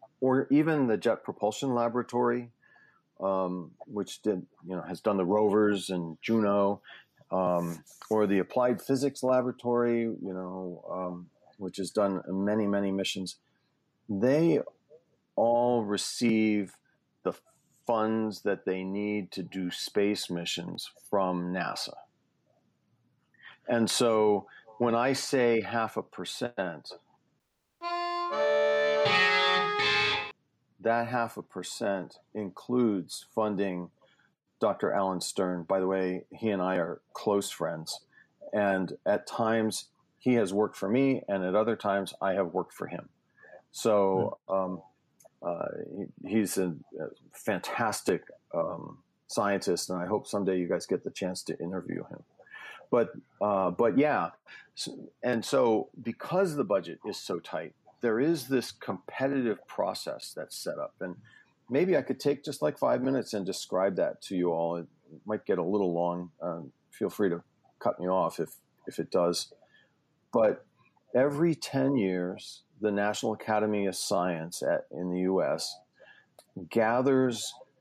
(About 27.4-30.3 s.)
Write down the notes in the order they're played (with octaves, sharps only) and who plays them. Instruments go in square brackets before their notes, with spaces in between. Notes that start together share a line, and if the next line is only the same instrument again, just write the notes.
[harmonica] F4
A3 D5
[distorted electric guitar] F#3 [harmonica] G#4 G#5
[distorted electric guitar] A4 C5